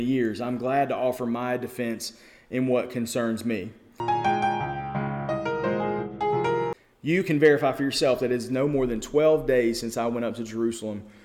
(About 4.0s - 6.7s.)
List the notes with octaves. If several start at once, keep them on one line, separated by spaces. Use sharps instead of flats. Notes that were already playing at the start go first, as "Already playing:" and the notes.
Already playing: A#2 A#5
G#5
G#3 G5
G5
C#2
C#3 G#3
C2 D#5
A#4
A#2 G#3 C5
G#4
C2
G#4
C3 F3
A#4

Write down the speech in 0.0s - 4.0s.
years, I'm glad to offer my defense in what concerns me.